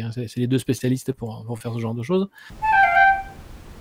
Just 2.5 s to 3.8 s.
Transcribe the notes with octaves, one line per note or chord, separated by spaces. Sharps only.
A5
G5
F5
G5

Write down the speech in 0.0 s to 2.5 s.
Hein. C'est les deux spécialistes pour, faire ce genre de choses.